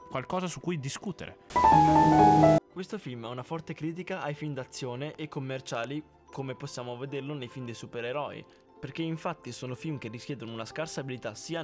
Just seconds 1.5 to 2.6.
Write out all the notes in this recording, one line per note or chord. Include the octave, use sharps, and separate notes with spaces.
B5
A5
D#3 G#5
D#4
A5
D#3
F#5
G#3 G#5
D#3
E5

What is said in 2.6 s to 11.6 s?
Questo film ha una forte critica ai film d'azione e commerciali come possiamo vederlo nei film dei supereroi, perché infatti sono film che richiedono una scarsa abilità sia